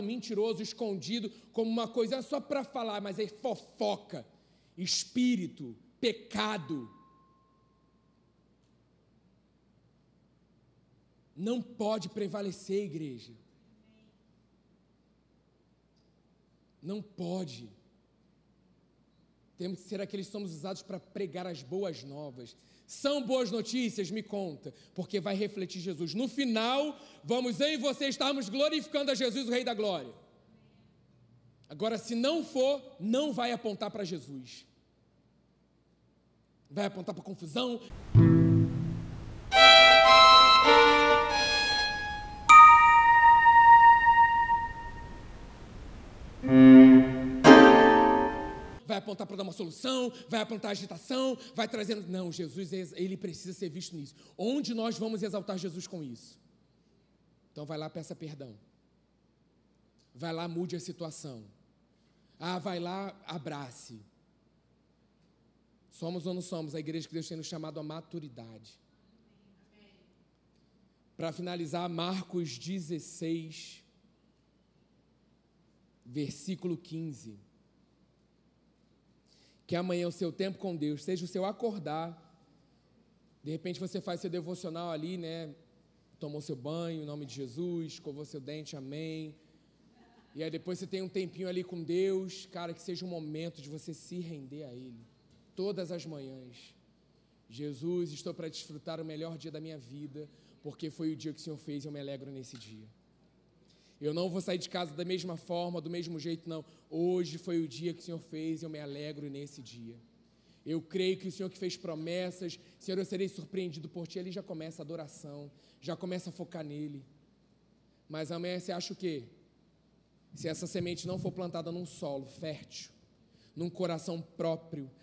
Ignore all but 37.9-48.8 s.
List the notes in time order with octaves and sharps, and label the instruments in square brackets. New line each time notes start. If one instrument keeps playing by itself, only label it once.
[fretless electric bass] A2 C3 E3
[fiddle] E5 G5
C6 E6
D4 A#4
G#5
[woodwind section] A#5 [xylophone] D#6 D7
[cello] C3
[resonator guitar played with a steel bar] A#3 C4 C#4 D#4 G4 A4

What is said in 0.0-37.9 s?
mentiroso, escondido, como uma coisa só para falar, mas é fofoca, espírito, pecado. Não pode prevalecer, igreja. Não pode. Temos que ser aqueles que somos usados para pregar as boas novas. São boas notícias? Me conta, porque vai refletir Jesus. No final, vamos eu e você estarmos glorificando a Jesus, o Rei da Glória. Agora, se não for, não vai apontar para Jesus. Vai apontar para confusão,